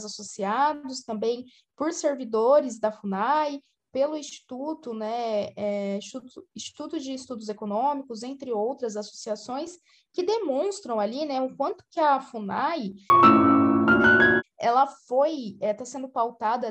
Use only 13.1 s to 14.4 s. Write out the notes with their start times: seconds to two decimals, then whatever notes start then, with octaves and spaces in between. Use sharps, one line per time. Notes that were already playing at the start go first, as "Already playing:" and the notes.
Already playing: C#6 D6
13.23 A3 C#4 E4 E6
13.88 A#3 D4 F#4 F6
14.04 F#6
14.20 G#6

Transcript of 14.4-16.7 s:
ela foi, está é, tá sendo pautada